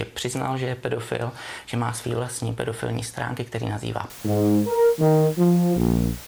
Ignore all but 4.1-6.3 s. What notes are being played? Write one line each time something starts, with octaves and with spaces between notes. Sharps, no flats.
G#2
A#4
D#3
F3
A#1